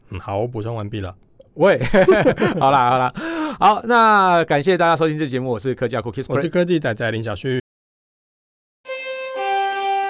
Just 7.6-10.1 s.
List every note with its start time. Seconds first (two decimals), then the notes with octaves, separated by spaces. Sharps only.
8.87 C5
9.36 G4
9.74 G4